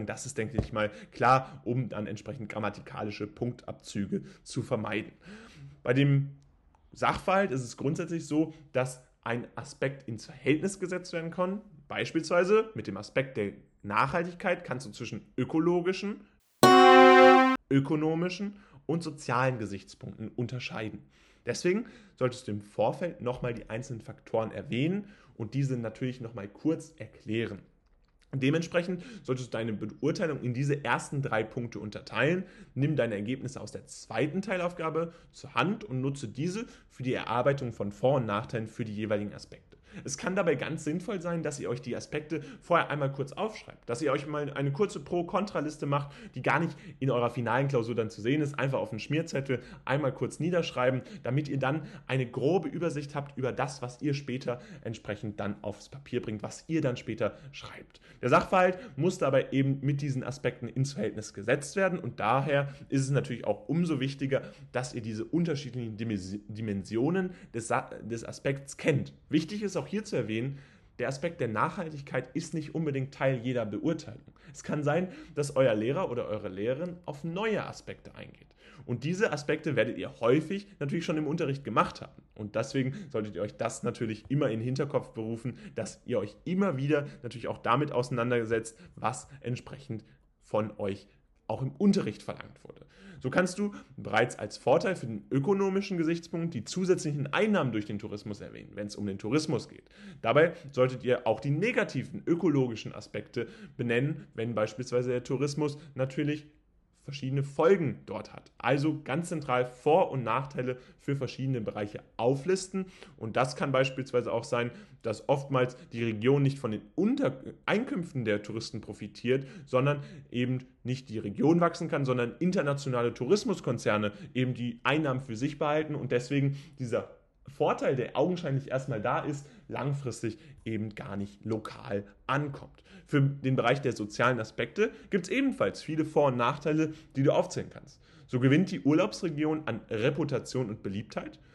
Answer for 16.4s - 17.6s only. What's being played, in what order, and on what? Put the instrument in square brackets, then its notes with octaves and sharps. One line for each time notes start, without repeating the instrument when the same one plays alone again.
[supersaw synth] C4 [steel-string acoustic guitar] F#4